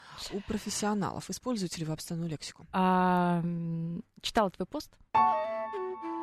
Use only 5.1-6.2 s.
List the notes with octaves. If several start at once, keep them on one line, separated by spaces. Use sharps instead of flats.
F#5 G#5 A5 C#6
D#5
E5
G#4
F#4
E4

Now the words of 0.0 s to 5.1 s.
у профессионалов? Используете ли вы обстановую лексику? А, читала твой пост